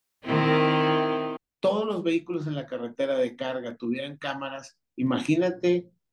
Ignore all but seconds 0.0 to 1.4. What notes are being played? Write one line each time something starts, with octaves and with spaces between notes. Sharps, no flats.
D#3 C4 E4